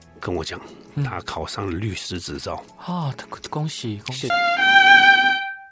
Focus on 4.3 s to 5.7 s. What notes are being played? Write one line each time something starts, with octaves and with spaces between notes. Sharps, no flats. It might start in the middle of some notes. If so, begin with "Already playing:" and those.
Already playing: F5
G5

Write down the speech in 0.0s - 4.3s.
跟我讲，他考上了律师执照。啊，恭喜恭喜！